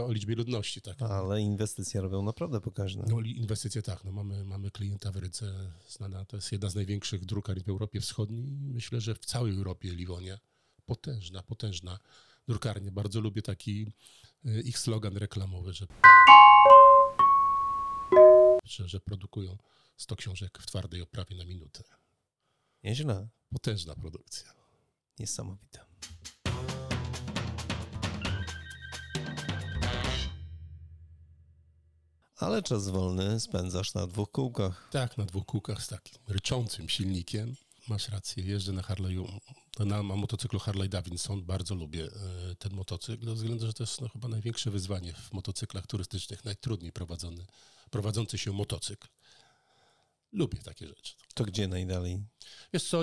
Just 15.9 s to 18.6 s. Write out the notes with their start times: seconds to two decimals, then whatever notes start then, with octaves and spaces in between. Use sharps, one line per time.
16.04 C6 F#6 G6 B6
16.27 G#5 C6 C#6 C#7 F7
16.65 C#5 C6
17.19 C#6
18.12 F#4 D#5